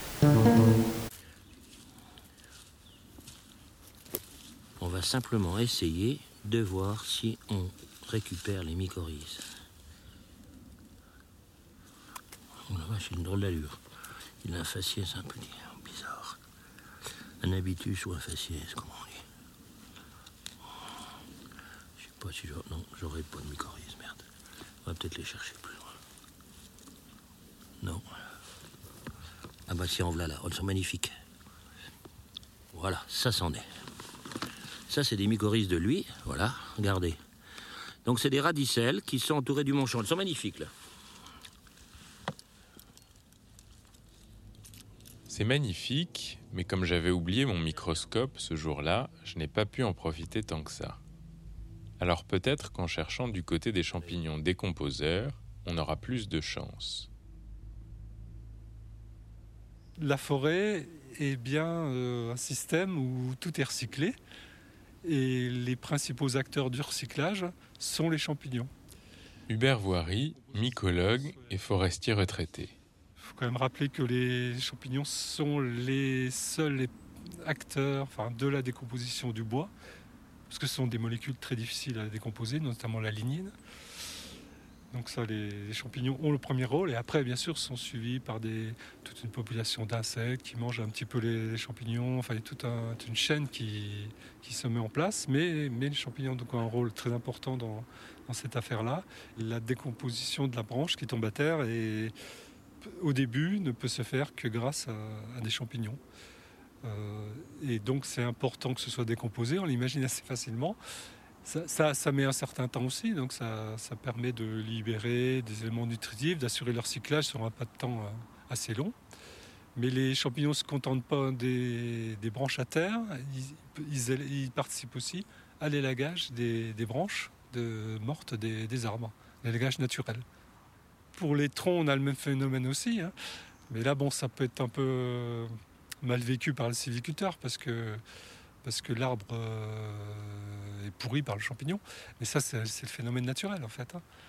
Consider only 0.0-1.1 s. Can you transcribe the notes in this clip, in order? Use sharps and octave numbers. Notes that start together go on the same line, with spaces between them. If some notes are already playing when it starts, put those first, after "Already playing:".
D3
A2
A#3
A2